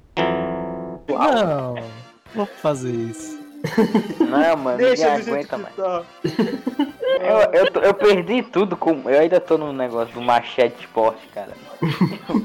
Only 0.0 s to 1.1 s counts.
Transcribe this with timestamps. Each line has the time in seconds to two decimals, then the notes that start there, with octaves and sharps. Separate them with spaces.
0.17 F2 E3 F#3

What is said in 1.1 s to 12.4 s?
Não, vou fazer isso. Não, mano, Deixa ninguém aguenta mais. tá. Eu, eu, eu perdi tudo com. Eu ainda tô no negócio do machete esporte, cara.